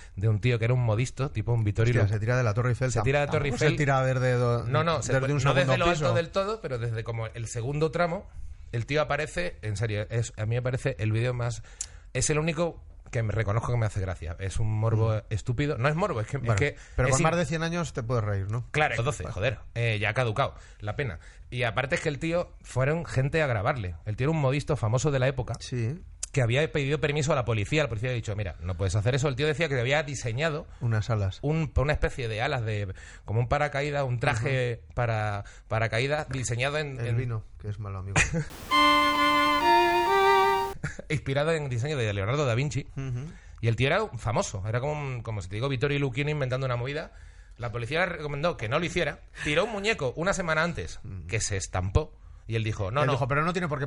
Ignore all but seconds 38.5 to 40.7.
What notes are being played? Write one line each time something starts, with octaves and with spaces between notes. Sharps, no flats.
D4 C6
D4 C6
F4 A#5
A#5
G4
A#5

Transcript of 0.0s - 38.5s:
de un tío que era un modisto, tipo un Vittorio. Hostia, se tira de la Torre Eiffel. Se tira de la Torre Eiffel. Se tira desde, do- No, no, se- desde un no desde lo piso. alto del todo, pero desde como el segundo tramo, el tío aparece, en serio, es, a mí me parece el vídeo más... Es el único que me reconozco que me hace gracia. Es un morbo estúpido. No es morbo, es que... es Mm. Bueno, que pero es con in- más de 100 años te puedes reír, ¿no? Claro, 12, joder, eh, ya ha caducado, la pena. Y aparte es que el tío fueron gente a grabarle. El tío era un modisto famoso de la época Sí. que había pedido permiso a la policía. La policía había dicho, mira, no puedes hacer eso. El tío decía que había diseñado Unas alas. un, una especie de alas de como un paracaídas, un traje para paracaídas diseñado en, El en- vino, que es malo, amigo.